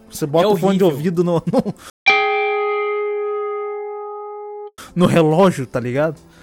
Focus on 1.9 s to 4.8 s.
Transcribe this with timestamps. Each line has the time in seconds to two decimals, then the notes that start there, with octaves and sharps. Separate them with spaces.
2.08 G#4 G5